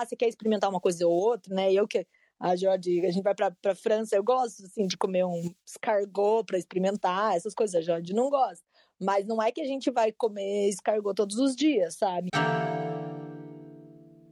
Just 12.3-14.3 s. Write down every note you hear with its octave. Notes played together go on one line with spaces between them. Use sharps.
D3 E3 A#3 G4 A4 G5